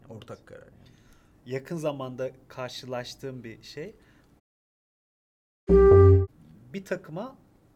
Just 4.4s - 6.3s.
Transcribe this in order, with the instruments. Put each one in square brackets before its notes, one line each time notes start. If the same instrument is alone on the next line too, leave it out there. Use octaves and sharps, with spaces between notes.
[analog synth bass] B1 [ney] G4
[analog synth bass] F#2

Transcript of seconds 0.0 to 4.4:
Ortak karar. Yani. yakın zamanda karşılaştığım bir şey.